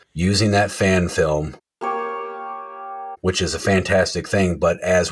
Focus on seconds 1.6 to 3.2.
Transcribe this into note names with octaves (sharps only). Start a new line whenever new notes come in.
A#3 G4 C#5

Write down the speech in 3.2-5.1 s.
which is a fantastic thing, but as